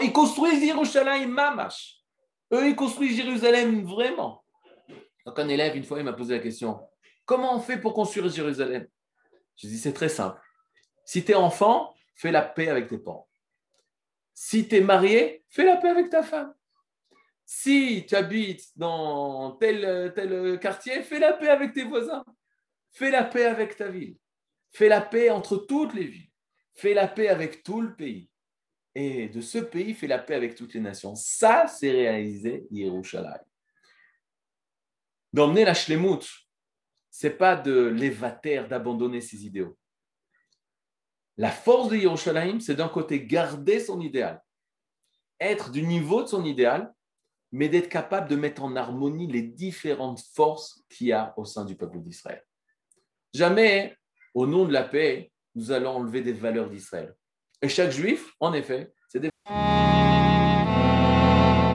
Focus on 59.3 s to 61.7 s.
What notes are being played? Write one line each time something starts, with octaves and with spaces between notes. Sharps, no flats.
D#2 C#3 F3 G#3
E2 B2 F#3 A3 C4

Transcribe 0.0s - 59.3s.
ils construisent Jérusalem mamash. Eux, ils construisent Jérusalem vraiment. Donc un élève, une fois, il m'a posé la question, comment on fait pour construire Jérusalem? Je dis, c'est très simple. Si tu es enfant, fais la paix avec tes parents. Si tu es marié, fais la paix avec ta femme. Si tu habites dans tel, quartier, fais la paix avec tes voisins. Fais la paix avec ta ville. Fais la paix entre toutes les villes. Fais la paix avec tout le pays. et de ce pays fait la paix avec toutes les nations. Ça, c'est réalisé Yerushalayim. D'emmener la Shlemut, c'est pas de l'évater, d'abandonner ses idéaux. La force de Yerushalayim, c'est d'un côté garder son idéal, être du niveau de son idéal, mais d'être capable de mettre en harmonie les différentes forces qu'il y a au sein du peuple d'Israël. Jamais, au nom de la paix, nous allons enlever des valeurs d'Israël. Et chaque juif, en effet, c'est des